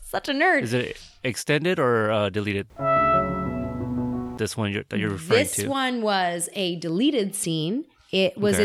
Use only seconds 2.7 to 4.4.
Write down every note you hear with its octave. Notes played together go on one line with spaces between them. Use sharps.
C#3 E5
D2
F#3
F#3
B2
B2
B2
B2
F#4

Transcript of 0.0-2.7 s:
Such a nerd. Is it extended or uh, deleted?